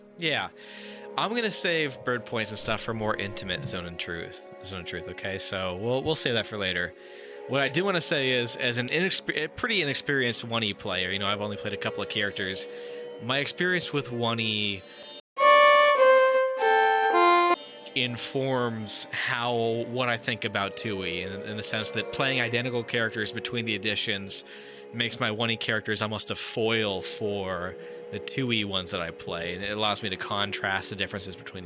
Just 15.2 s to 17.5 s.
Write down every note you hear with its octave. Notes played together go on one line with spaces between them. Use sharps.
D5 C#6
C5
A4 G5
F4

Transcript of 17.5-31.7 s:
informs how what I think about 2E in, in the sense that playing identical characters between the editions makes my 1E characters almost a foil for the 2E ones that I play and it allows me to contrast the differences between